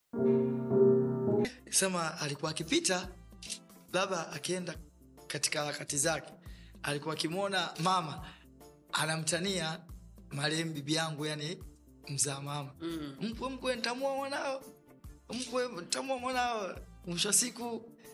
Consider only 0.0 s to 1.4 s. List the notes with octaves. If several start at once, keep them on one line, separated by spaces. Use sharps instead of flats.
C3 G3 A#3
C3 G3 A#3
A#2 G#3 D#4 G#4